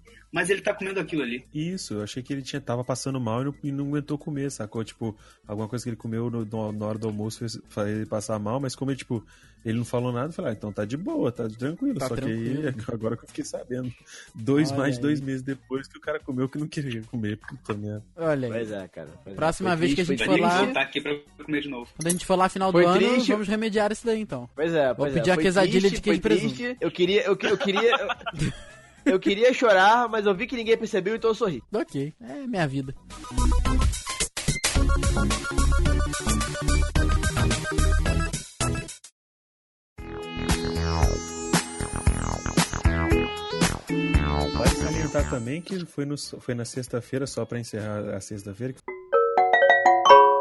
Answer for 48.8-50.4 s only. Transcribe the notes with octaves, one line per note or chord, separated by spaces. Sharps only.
F#4
A#4 C#5
F#4 F#5
F5
C#5
F5
F4 F#5
C#6
G#4 C#5 B5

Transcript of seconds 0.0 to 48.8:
Mas ele tá comendo aquilo ali. Isso, eu achei que ele tinha, tava passando mal e não, e não aguentou comer, sacou? Tipo, alguma coisa que ele comeu no, no- na hora do almoço fez, fez ele passar mal, mas como ele, tipo, ele não falou nada, eu falei, ah, então tá de boa, tá tranquilo. Tá Só tranquilo. que aí, agora que eu fiquei sabendo, dois, Olha mais de dois meses depois que o cara comeu que não queria comer. Puta merda. Olha aí. Pois é, cara. pois é. Próxima vez que a triste, gente for lá- voltar aqui pra comer de novo. Quando a gente for lá final Foi do ano, triste. vamos remediar isso daí então. Pois é, pois pedir é. a quesadilha triste, de queijo triste. Eu queria, eu, eu queria, eu, eu queria chorar, mas eu vi que ninguém percebeu, então eu sorri. Ok, é minha vida. Vale salientar também que foi, no, foi na sexta-feira, só pra encerrar a sexta-feira, que